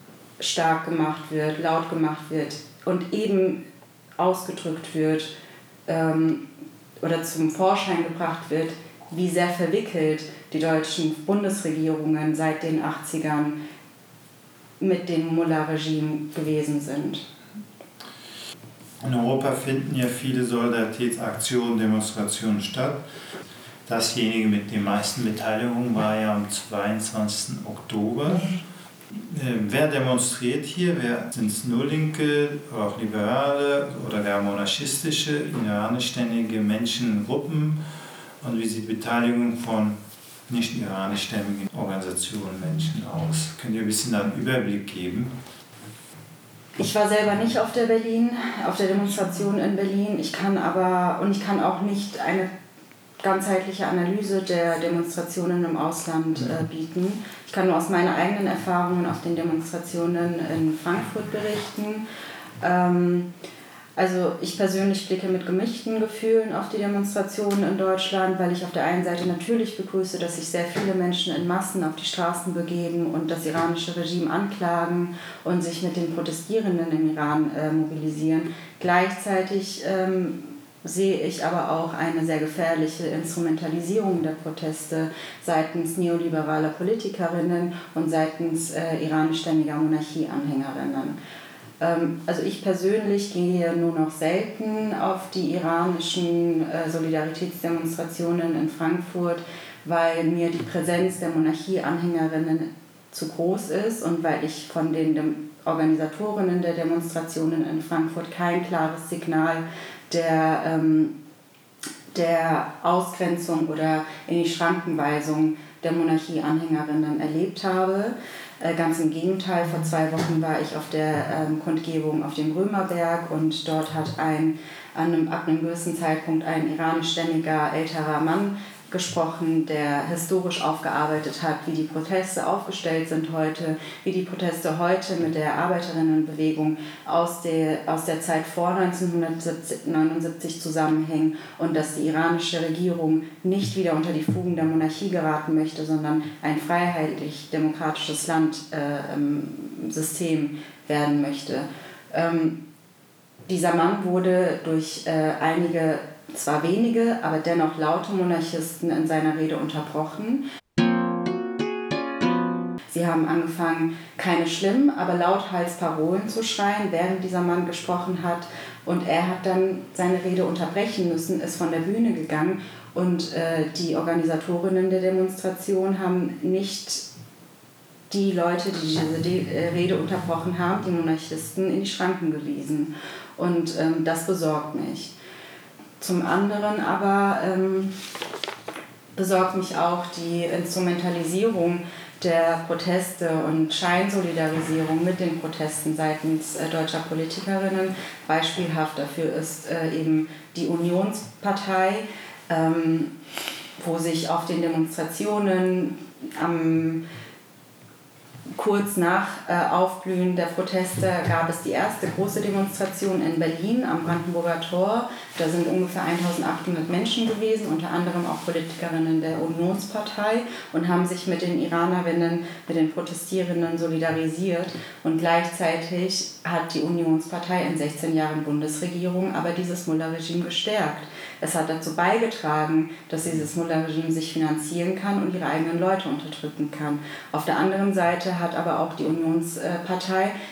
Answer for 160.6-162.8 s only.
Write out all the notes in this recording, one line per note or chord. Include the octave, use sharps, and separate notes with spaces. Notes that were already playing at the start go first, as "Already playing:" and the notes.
F3 A#3 C4 C#5
F#4
F#4 G#4
C#4 F4 D5 G#5
F3 B3 F#4